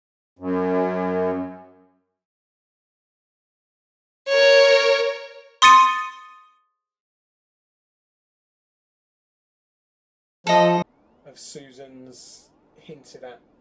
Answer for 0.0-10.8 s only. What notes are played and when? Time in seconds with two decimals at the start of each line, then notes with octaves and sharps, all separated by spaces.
0.39 F#2
4.29 A#4 C#5
5.62 C6 D#6 A6 C#7 D#7
10.47 F3 A4 D#5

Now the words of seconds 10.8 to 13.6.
of Susan's hinted at